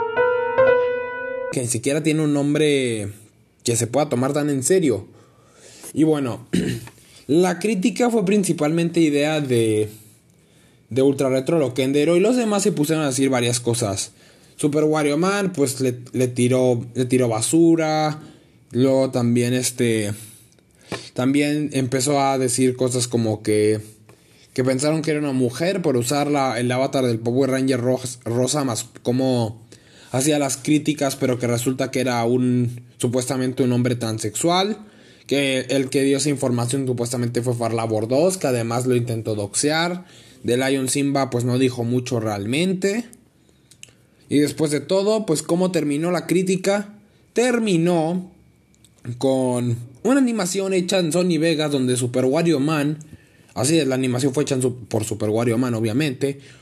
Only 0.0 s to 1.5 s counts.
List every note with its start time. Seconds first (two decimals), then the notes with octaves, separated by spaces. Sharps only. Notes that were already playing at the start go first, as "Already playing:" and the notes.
Already playing: A4 A#4
0.17 B4
0.58 C5
0.67 B4